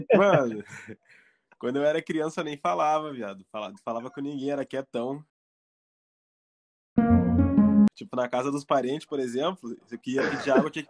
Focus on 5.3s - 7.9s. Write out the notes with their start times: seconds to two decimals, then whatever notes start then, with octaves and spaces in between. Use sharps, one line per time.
6.98 A#3
7.10 F2
7.38 C#4
7.57 G#3